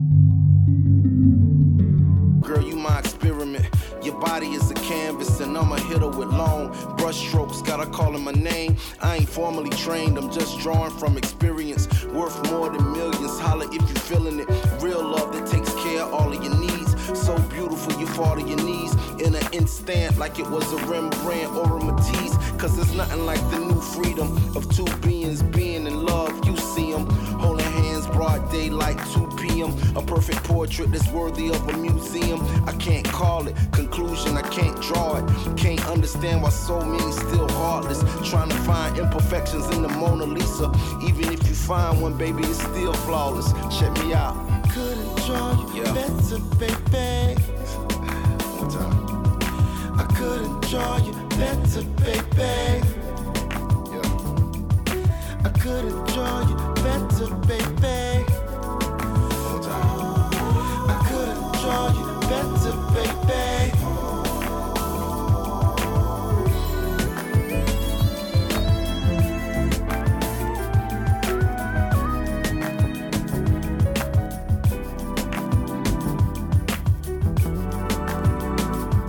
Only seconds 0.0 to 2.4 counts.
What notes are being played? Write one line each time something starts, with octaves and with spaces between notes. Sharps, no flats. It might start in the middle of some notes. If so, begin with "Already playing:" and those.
Already playing: D3 C4
G2
D3
G2
D3 C#4
G2 C#4
D3 C4
F#2 A#3
D3
F#2
D3 F#3
F#2
D3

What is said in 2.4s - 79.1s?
girl, you my experiment. Your body is a canvas, and I'm a hitter with long brush strokes. Gotta call my name. I ain't formally trained, I'm just drawing from experience. Worth more than millions. Holla if you feeling it. Real love that takes care of all of your needs. So beautiful, you fall to your knees in an instant, like it was a Rembrandt or a Matisse. Cause there's nothing like the new freedom of two beings being in love. You see them holding broad daylight, 2 p.m. A perfect portrait that's worthy of a museum. I can't call it conclusion, I can't draw it. Can't understand why so many still heartless. Trying to find imperfections in the Mona Lisa. Even if you find one, baby, it's still flawless. Check me out. Couldn't draw you Yeah. better, baby. One time. I couldn't draw you better, baby. I couldn't draw you better, baby. I draw you better, baby.